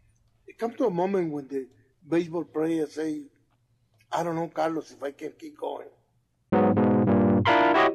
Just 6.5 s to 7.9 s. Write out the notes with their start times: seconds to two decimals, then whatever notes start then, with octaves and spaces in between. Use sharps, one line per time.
6.52 G#2 F#3 B3
6.77 G#2 B2
7.07 G2 A#2
7.45 D4 E4 F4 A#4 B5 C6
7.74 E4 F#4 G4 C#5 D#5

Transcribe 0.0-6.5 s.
It come to a moment when the baseball player say, I don't know, Carlos, if I can keep going.